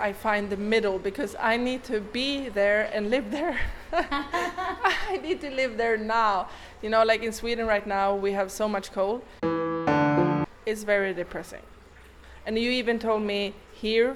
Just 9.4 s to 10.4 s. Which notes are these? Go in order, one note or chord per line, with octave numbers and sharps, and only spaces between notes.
E3
D3
F3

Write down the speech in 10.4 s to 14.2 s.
It's very depressing. And you even told me here